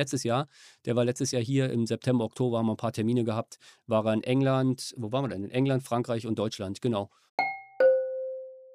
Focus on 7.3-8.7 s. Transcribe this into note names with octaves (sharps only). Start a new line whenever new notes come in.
G5
C5